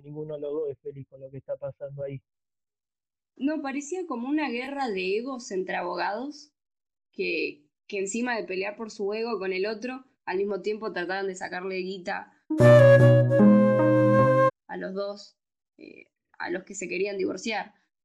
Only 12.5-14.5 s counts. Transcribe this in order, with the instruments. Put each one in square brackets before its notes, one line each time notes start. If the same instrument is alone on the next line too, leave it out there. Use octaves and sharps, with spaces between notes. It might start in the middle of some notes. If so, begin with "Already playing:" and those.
Already playing: [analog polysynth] D#4
[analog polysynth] B2 [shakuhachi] D5
[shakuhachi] C#5
[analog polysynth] B2 [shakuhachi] C#5
[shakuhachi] C#5
[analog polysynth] G#3 [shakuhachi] C5
[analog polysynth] D#4
C3